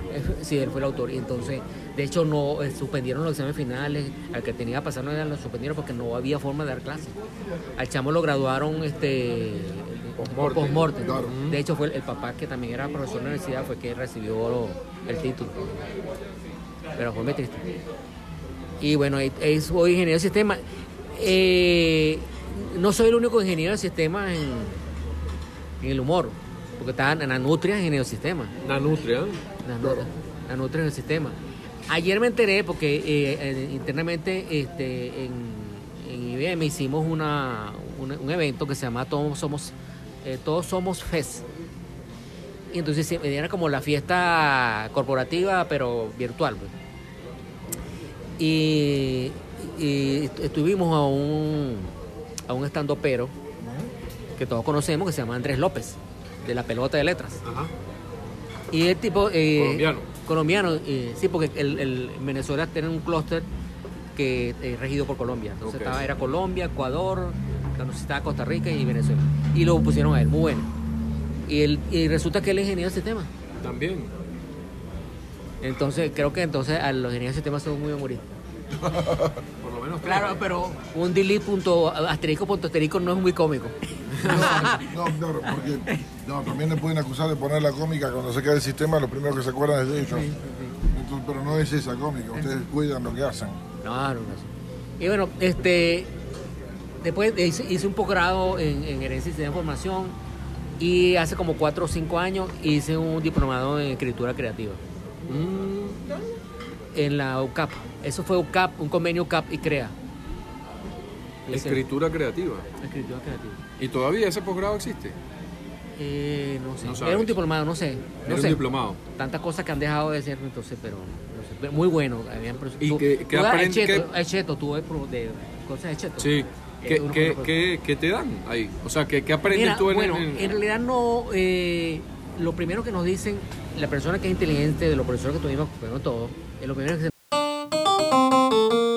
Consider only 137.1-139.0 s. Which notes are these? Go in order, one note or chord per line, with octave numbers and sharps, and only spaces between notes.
D4
D#4
G4
D#4
C4
C4
A3
A#3